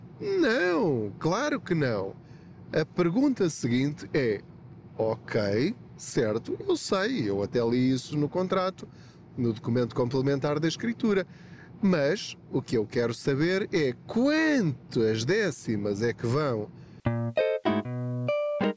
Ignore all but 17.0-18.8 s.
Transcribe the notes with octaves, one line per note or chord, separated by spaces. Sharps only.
A#2
A4 C5 D#5
G#2 G#3 A3 D#4 E4 F#4
B2
D5
G3 G#3 B3 D4 D#4 A#4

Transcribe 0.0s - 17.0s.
Não, claro que não. A pergunta seguinte é: ok, certo, eu sei, eu até li isso no contrato, no documento complementar da escritura. Mas o que eu quero saber é quantas décimas é que vão